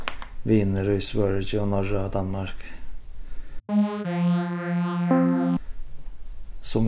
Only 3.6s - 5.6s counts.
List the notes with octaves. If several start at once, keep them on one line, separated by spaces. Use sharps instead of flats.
G#3
F3
C4